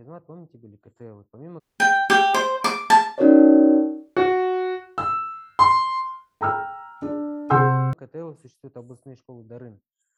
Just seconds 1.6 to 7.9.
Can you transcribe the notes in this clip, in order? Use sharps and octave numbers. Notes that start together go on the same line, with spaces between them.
G5
G4
C5
D6
A5
C#4 D#4 F#4 A#4 C#5 D5
F#4
E6
C6
G5 A#5 E6 F6
D4
C3 F#5 C6 E6 G6